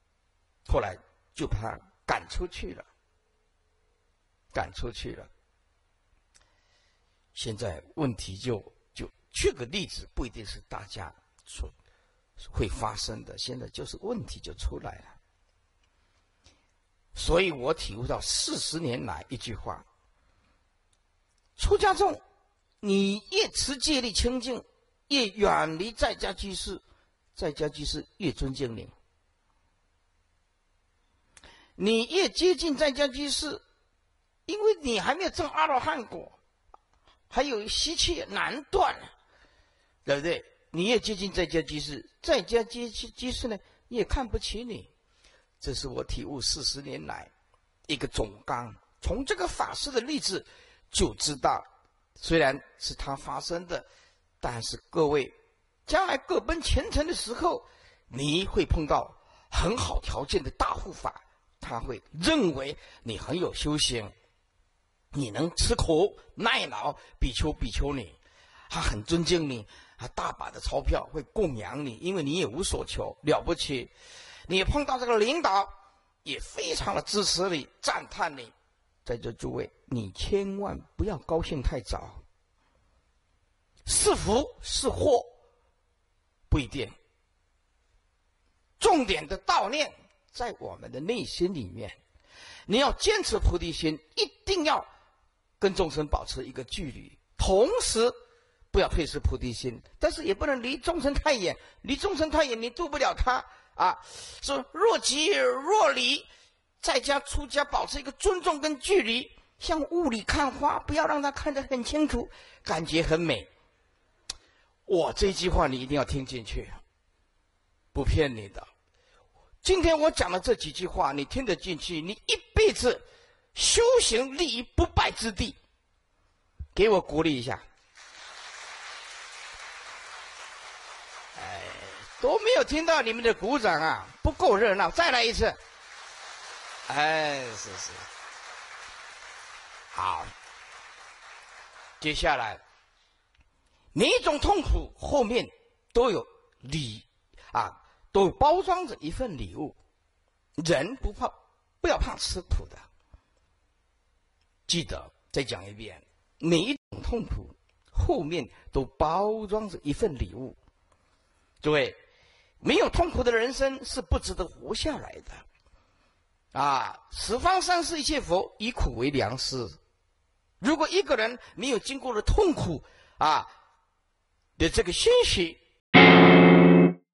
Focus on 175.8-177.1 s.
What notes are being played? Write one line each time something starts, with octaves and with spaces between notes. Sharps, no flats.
F3 C4 C#4 F#4 A4 C5